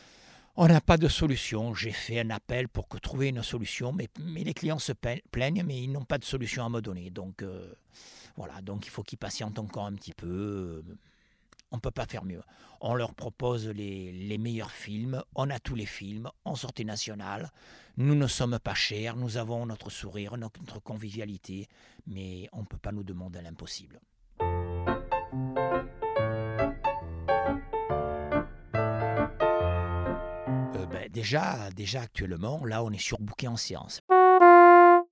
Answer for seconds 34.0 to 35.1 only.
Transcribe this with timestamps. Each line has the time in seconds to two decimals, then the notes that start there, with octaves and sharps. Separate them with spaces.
34.11 F#4
34.41 F4